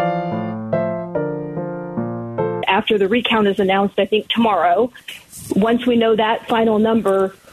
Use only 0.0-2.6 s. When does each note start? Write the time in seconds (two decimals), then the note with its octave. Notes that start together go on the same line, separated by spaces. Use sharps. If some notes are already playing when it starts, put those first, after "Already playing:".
Already playing: E3 F3 D5 F5
0.31 A2
0.73 F3 C5 E5
1.14 D3 A#4 D5
1.56 F3
1.97 A#2
2.38 F3 A4 C5